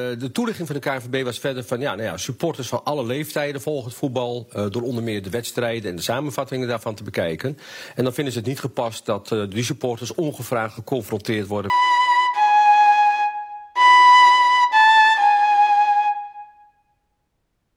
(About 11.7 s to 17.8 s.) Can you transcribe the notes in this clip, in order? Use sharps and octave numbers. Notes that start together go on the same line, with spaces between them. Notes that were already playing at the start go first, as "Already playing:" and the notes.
Already playing: B5
G#5
B5
A5
G#5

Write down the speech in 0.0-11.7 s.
de toelichting van de KNVB was verder van... Ja, nou ja, supporters van alle leeftijden volgen het voetbal... Uh, door onder meer de wedstrijden en de samenvattingen daarvan te bekijken. En dan vinden ze het niet gepast dat uh, die supporters ongevraagd geconfronteerd worden...